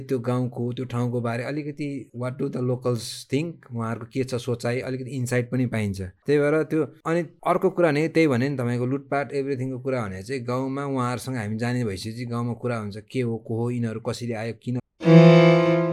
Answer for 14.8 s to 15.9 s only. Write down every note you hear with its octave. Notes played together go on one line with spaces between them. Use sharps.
E3 F3